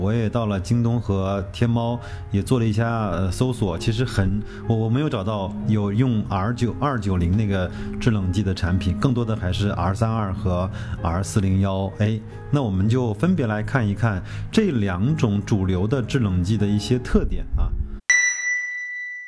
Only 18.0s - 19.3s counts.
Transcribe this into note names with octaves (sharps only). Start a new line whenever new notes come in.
B6